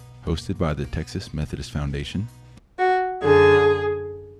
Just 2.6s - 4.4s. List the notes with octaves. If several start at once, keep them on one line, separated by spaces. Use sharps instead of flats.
F#4
F#2 D3 G#4